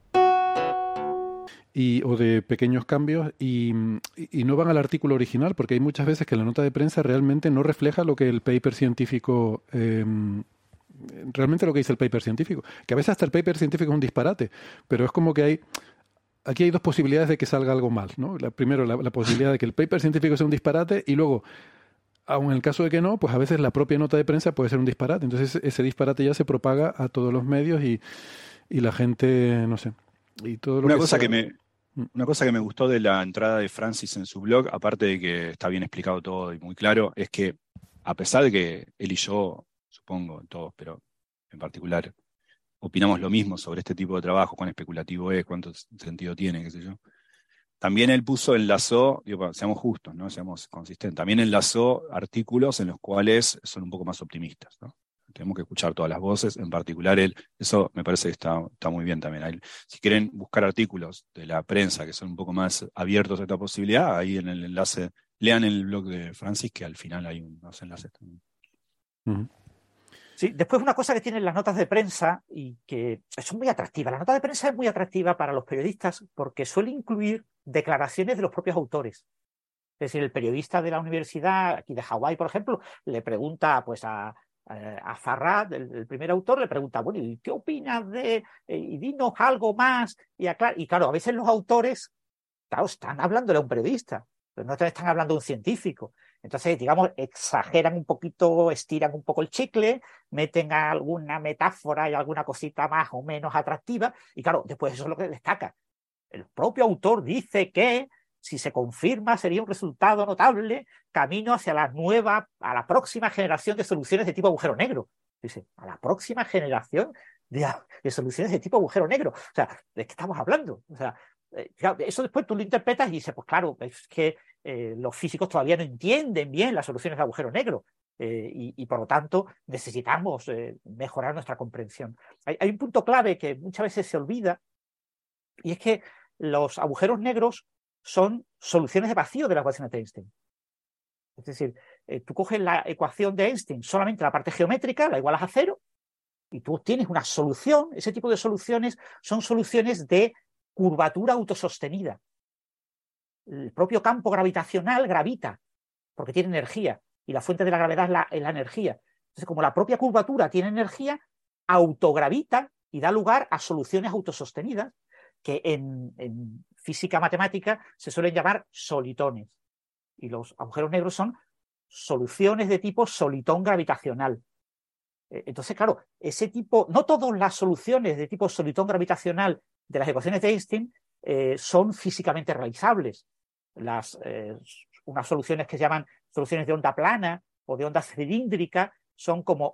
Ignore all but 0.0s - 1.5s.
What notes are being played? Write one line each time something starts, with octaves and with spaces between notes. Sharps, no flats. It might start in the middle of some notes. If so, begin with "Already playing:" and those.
D2 F#4
C#3 E3
D2